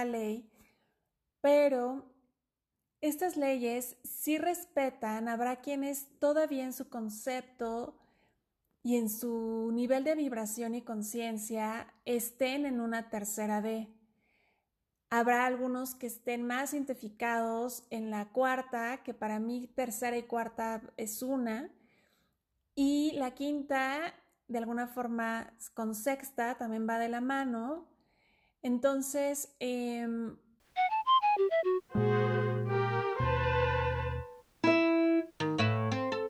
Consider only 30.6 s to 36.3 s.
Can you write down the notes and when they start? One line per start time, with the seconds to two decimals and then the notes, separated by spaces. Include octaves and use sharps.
30.77 F#5
30.90 A5
31.06 C6
31.22 G#5
31.38 G4
31.50 E5
31.64 F#4
31.95 A#2 G#3 F#4 G#4 C5
32.68 G4 A#4
33.20 D#2 B2 B4 C5 A5
34.64 E4 E5
35.40 D#3
35.58 A2 B4 E5
35.92 C4
36.12 A4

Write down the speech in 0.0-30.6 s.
ley, pero estas leyes sí respetan, habrá quienes todavía en su concepto y en su nivel de vibración y conciencia estén en una tercera D. Habrá algunos que estén más identificados en la cuarta, que para mí tercera y cuarta es una. Y la quinta, de alguna forma, con sexta también va de la mano. Entonces, em,